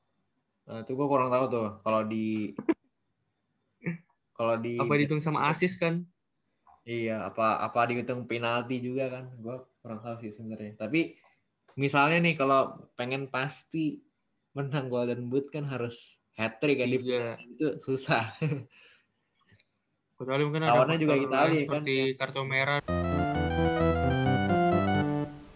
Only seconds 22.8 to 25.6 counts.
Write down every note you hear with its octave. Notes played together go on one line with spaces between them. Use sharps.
F2 D#5
E5
D3
F5
E2 F#5
G5
E3
F#5
D#5
E2 E5
F5
C3
G5
G2 F#5
F3 F5
G2 E5
F#5
D3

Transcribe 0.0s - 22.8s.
Nah, itu gua kurang tahu tuh kalau di kalau di Apa dihitung sama asis kan? Iya, apa apa dihitung penalti juga kan? Gua kurang tahu sih sebenarnya. Tapi misalnya nih kalau pengen pasti menang Golden Boot kan harus hat trick kan Tiga. itu susah. Kecuali mungkin ada Lawannya juga faktor Italia kan, seperti kartu merah